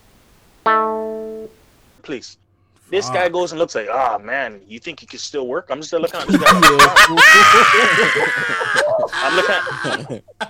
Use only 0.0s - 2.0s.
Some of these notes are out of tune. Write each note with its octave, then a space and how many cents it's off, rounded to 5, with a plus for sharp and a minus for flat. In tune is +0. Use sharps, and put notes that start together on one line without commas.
A3 +0 D#4 +15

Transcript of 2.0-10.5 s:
place. This guy goes and looks like, ah man, you think you can still work? I'm just looking at this guy. I'm looking at